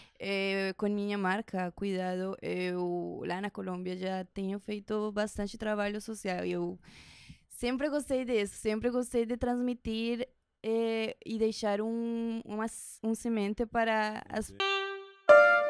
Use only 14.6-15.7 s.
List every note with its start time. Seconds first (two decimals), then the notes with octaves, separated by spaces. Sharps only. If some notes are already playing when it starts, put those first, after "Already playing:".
Already playing: G4
15.29 D5 F5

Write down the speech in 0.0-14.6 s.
eh, com minha marca, Cuidado, eu lá na Colômbia já tenho feito bastante trabalho social. e Eu sempre gostei disso, sempre gostei de transmitir eh, e deixar um, uma, um semente para as Deus.